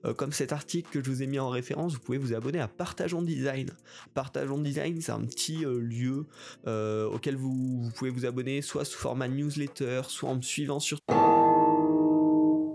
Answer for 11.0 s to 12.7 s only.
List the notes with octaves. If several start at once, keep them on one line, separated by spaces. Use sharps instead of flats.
E2 G#2 D#3 A5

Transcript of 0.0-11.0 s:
comme cet article que je vous ai mis en référence, vous pouvez vous abonner à Partageons Design. Partageons Design, c'est un petit lieu auquel vous, vous pouvez vous abonner soit sous format newsletter, soit en me suivant sur